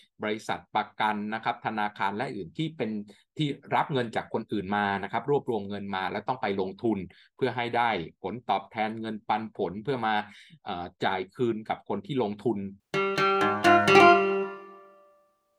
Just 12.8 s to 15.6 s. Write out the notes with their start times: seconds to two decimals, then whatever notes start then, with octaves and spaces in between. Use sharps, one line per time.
12.94 G3
13.18 G3
13.41 G#2
13.64 G#2 F4
13.88 G3
13.95 G4
14.00 F4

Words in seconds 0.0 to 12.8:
บริษัทประกันนะครับ ธนาคารและอื่นที่เป็นที่รับเงินจากคนอื่นมานะครับ รวบรวมเงินมาแล้วต้องไปลงทุนเพื่อให้ได้ผลตอบแทนเงินปันผลเพื่อมาจ่ายคืนกับคนที่ลงทุน